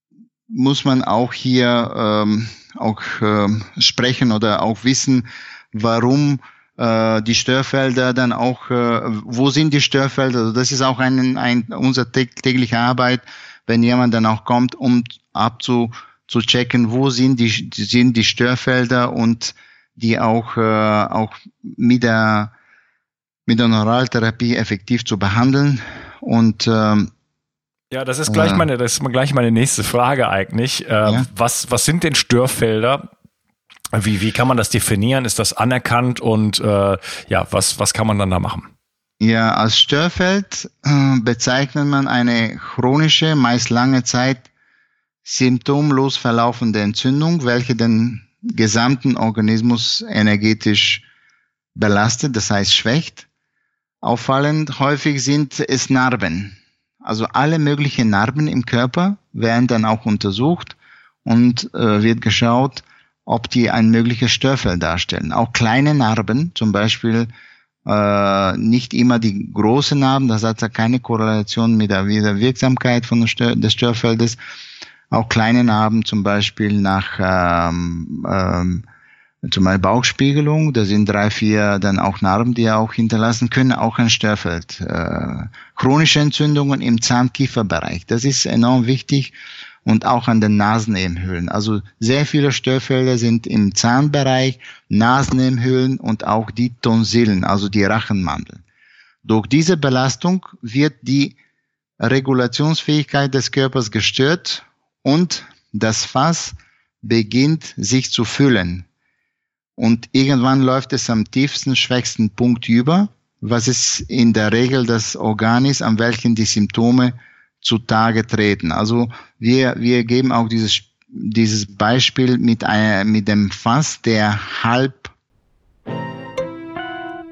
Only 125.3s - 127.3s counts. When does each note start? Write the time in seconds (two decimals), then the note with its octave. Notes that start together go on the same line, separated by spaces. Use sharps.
125.87 A2 C3 E3 C4 C#4 A#5
126.38 E4 C5
126.76 F4 F#5